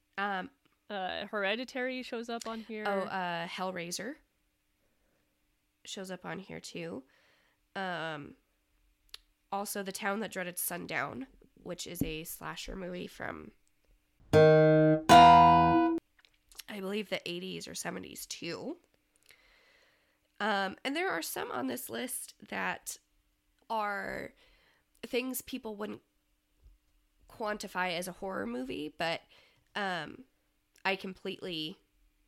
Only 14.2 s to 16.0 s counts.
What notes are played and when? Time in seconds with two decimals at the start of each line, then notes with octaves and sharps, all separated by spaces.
14.33 D#3
15.09 E2 B4 F5 A#5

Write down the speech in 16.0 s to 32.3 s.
I believe, the 80s or 70s too. Um, and there are some on this list that are things people wouldn't quantify as a horror movie, but um, I completely